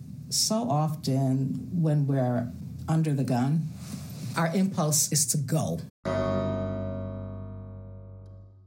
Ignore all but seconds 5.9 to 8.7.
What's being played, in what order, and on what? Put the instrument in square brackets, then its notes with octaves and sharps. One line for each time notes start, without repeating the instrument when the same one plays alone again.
[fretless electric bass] G1 [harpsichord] F#2 C#3